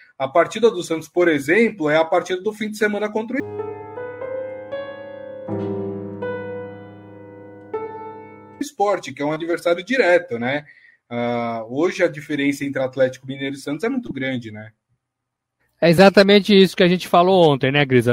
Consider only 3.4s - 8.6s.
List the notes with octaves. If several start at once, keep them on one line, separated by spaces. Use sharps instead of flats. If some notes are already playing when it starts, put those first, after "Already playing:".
Already playing: G#2 G#4
A4
B4
C5
C#5
G#2 E3 G3
B4
A4